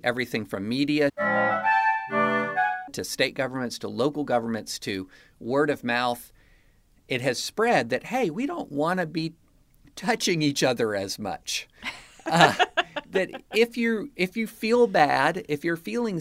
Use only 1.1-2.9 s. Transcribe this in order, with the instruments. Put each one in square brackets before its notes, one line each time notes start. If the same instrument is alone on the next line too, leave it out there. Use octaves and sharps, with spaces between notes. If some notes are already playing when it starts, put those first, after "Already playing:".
[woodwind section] A2 F3 G#3 C#4 D5 E5
D#5 F5
E5 F#5
G5 A5
C3 E3 A3 D4
F#5 G#5